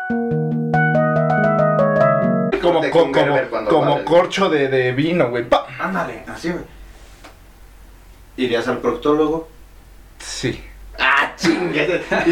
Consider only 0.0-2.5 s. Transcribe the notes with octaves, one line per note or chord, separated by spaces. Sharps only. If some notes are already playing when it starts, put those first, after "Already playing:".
Already playing: F#5
A#3
D#3
A#3
D#3 F#5
A#3 D#5
D#3 E5
F#5
G#3
E5
D#3 D#5
G#3 C#5
D#5
C#3 E5
F#3 A#3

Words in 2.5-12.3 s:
Sí, como, co- como, como vale. corcho de, de vino, güey. ¡Pa! Ándale, así, güey. ¿Irías al proctólogo? Sí. ¡Ah, chingue! Y